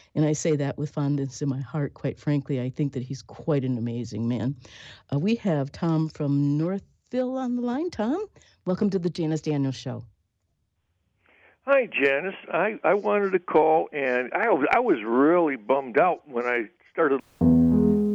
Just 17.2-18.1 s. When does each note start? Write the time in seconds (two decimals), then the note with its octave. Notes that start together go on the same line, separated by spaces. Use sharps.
17.41 E2
17.71 G#3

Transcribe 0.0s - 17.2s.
And I say that with fondness in my heart. Quite frankly, I think that he's quite an amazing man. Uh, we have Tom from Northville on the line. Tom, welcome to the Janice Daniels Show. Hi, Janice. I, I wanted to call, and I, I was really bummed out when I started